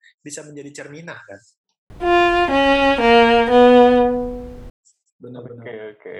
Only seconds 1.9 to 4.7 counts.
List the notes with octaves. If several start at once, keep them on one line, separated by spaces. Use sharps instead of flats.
F4
C#4
A#3
B3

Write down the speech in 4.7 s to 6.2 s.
Benar-benar. Oke, oke.